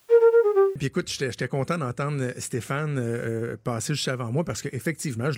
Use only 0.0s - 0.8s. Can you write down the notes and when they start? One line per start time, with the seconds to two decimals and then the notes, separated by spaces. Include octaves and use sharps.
0.09 A#4
0.20 A#4
0.31 A#4
0.43 G#4
0.54 G4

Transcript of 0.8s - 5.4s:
Puis écoute, j'étais content d'entendre Stéphane euh, euh, passer juste avant moi parce qu'effectivement, je